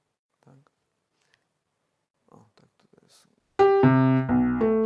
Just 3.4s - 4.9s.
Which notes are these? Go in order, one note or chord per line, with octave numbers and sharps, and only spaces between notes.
G4
C3
B1
A3